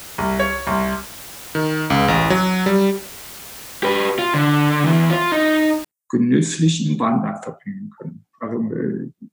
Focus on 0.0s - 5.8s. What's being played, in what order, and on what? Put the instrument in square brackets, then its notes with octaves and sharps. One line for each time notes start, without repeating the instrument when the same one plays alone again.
[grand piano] C2
C#5
C2
[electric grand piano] D#3
C#2
A1
F#3
G3
[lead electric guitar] G4 B4
F4
D3
E2 E3
F4
D#4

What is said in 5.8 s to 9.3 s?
genüsslich im Weinberg verbringen können. Also äh,